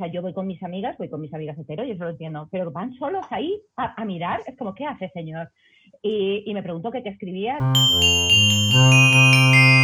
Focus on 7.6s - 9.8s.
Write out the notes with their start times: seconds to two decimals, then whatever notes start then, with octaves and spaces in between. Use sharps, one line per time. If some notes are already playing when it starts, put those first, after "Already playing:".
Already playing: C3
7.75 G7
7.89 F2
8.02 F7
8.30 G#2 F7
8.50 G7
8.71 C3 F7
8.92 D#7
9.12 C3 D#7
9.33 D7
9.53 C7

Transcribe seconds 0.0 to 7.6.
sea, yo voy con mis amigas, voy con mis amigas hetero, yo eso lo entiendo, pero van solos ahí a, a mirar, es como, ¿qué hace, señor? Y, y me preguntó que qué escribía,